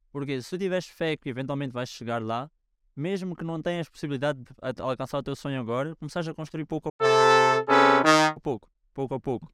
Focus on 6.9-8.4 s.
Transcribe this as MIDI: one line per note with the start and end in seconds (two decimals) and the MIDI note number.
7.01 7.58 48
7.01 7.58 69
7.68 7.99 48
7.68 7.99 61
7.68 7.99 68
7.68 7.99 69
7.68 7.99 71
8.03 8.26 51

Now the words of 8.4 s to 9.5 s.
a pouco, pouco a pouco.